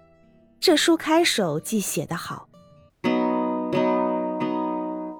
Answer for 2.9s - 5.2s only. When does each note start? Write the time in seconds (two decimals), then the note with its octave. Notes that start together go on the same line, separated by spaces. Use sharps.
3.04 F#3 B3 D#4
3.73 F#3 B3 D#4
4.40 F#3 B3 D#4